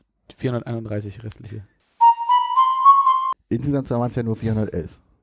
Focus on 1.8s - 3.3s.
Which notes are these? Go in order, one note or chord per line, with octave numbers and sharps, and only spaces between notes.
A#5
B5
C6
C#6
C6